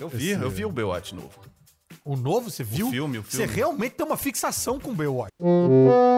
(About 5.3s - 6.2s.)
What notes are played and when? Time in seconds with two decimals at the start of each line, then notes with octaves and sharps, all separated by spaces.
5.42 F3
5.64 C3
5.85 B3